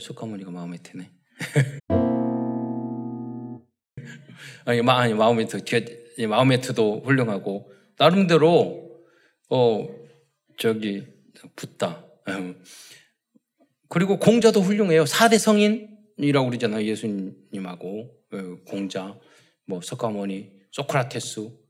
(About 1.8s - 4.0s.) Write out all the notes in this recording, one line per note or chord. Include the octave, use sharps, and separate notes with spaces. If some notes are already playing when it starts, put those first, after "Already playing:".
B2 A#3 C4 E4